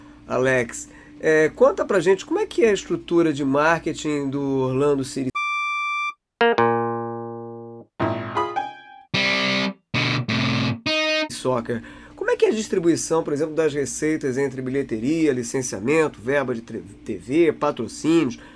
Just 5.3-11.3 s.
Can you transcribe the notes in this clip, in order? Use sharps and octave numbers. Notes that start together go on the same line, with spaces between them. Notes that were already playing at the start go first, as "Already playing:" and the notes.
D6
A#3
A#2
G#1 A#2 E4
F4 G#4 B5 D#6
G5 G#5
G3 C4
B2 D3
A2 C3
D#4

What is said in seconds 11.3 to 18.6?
Soccer. Como é que é a distribuição, por exemplo, das receitas entre bilheteria, licenciamento, verba de TV, patrocínios,